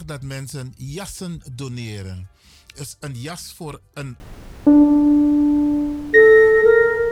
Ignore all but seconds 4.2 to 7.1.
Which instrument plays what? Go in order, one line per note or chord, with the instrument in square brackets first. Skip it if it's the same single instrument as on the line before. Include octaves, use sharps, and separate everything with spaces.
[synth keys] D4
[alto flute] A4 [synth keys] A#6
[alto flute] A#4